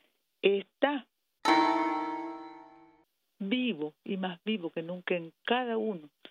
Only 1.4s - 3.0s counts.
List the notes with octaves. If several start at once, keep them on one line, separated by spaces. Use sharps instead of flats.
D#3 E4 A4 A#5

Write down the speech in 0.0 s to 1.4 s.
está